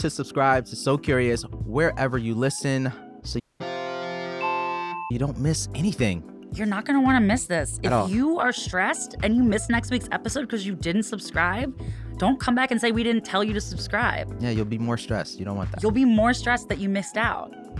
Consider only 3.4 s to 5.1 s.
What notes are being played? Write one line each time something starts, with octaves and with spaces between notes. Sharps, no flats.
C3 F3 F4
A5 C6 E7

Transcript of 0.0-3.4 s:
to subscribe to So Curious wherever you listen so